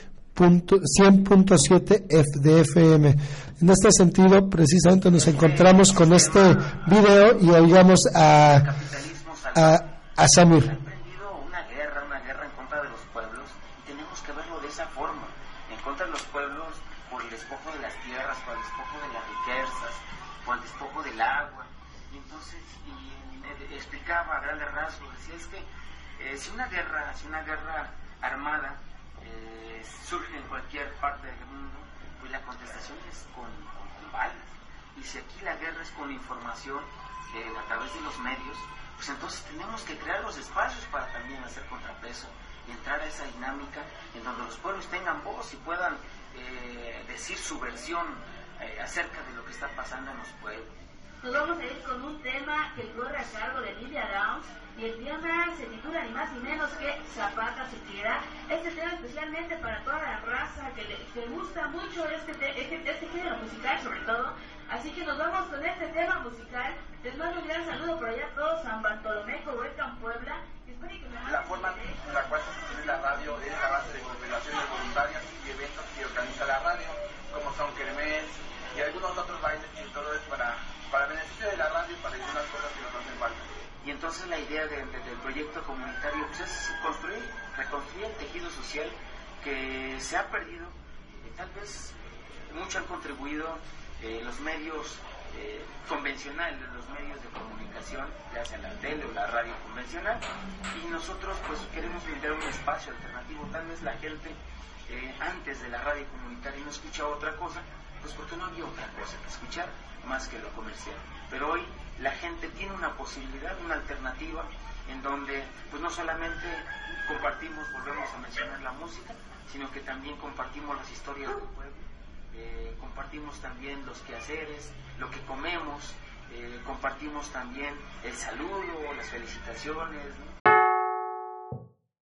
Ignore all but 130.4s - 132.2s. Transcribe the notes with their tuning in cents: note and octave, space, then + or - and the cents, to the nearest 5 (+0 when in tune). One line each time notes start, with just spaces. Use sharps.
F#4 +0 A4 -45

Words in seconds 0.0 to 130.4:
100.7 de FM. En este sentido, precisamente nos encontramos con este video y oigamos a, a, a Samir. una guerra, una guerra en contra de los pueblos y tenemos que verlo de esa forma, en contra de los pueblos por el despojo de las tierras, por el despojo de las riquezas, por el despojo del agua. Y entonces, y explicaba a grandes rasgos, decía es que eh, si una guerra, si una guerra armada eh, surge en cualquier parte del mundo, pues la contestación es con, balas. Y si aquí la guerra es con información eh, a través de los medios, pues entonces tenemos que crear los espacios para también hacer contrapeso y entrar a esa dinámica en donde los pueblos tengan voz y puedan eh, decir su versión acerca de lo que está pasando en los pueblos. Nos vamos a ir con un tema que corre a cargo de Lidia Downs y el tema se titula ni más ni menos que Zapata se quiera. Este tema especialmente para toda la raza que le gusta mucho este, este, este, género musical sobre todo. Así que nos vamos con este tema musical. Les mando un gran saludo por allá a todos, San Bartolomé, Cohuecan, Puebla. la forma en la cual se sostiene la radio es a base de cooperaciones voluntarias y eventos que organiza la radio, como son Kermés y algunos otros bailes y todo es para, para beneficio de la radio y para algunas cosas que nos hacen falta. Y entonces la idea del proyecto comunitario pues, es construir, reconstruir el tejido social que se ha perdido. Tal vez mucho han contribuido eh, los medios eh, convencionales, los medios de comunicación, ya sea la tele o la radio convencional, y nosotros pues queremos brindar un espacio alternativo. Tal vez la gente eh, antes de la radio comunitaria no escuchaba otra cosa, pues porque no había otra cosa que escuchar más que lo comercial. Pero hoy la gente tiene una posibilidad, una alternativa, en donde pues no solamente compartimos, volvemos a mencionar la música, sino que también compartimos las historias del pueblo, eh, compartimos también los quehaceres, lo que comemos, eh, compartimos también el saludo, las felicitaciones,